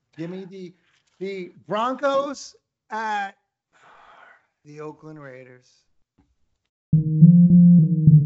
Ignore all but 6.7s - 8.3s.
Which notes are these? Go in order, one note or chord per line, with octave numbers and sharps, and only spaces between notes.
D#3
F3
F3
D#3
D3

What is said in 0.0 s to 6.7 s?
Give me the the Broncos at the Oakland Raiders.